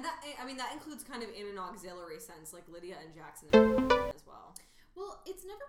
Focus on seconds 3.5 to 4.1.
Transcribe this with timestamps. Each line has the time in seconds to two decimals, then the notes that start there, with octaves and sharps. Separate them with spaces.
3.53 A3 A4 C5
3.78 C4
3.90 B4 D5